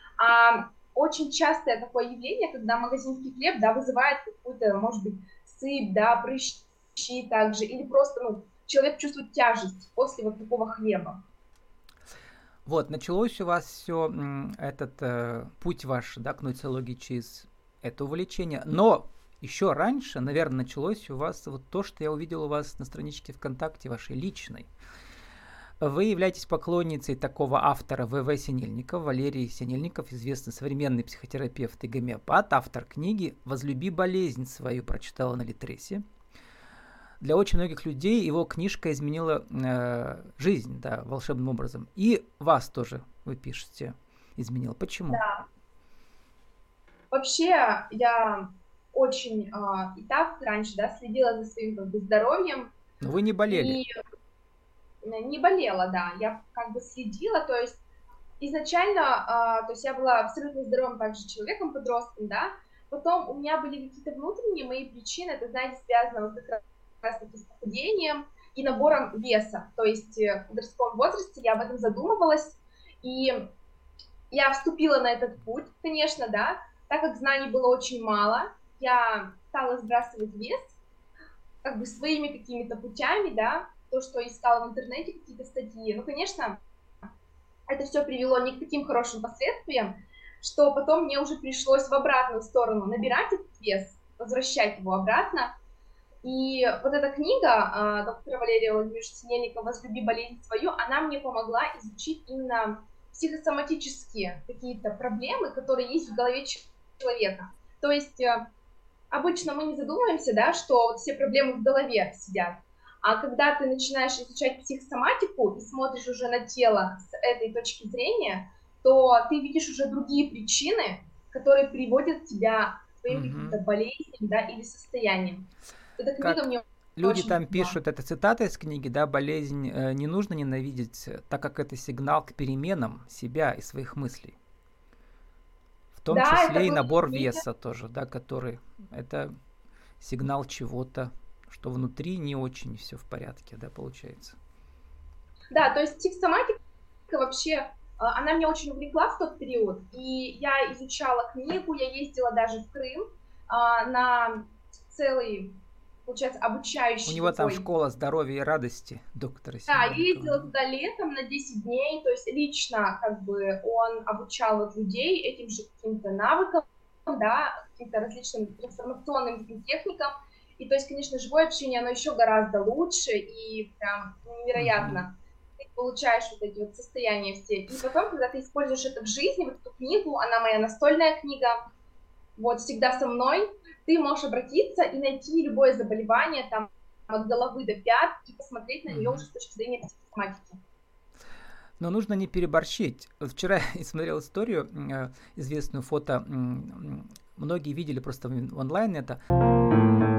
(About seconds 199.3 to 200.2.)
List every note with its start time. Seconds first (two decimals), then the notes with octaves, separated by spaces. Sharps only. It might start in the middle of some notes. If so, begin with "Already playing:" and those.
Already playing: C2 C3 F3
199.41 A#3
199.71 A2
200.01 A2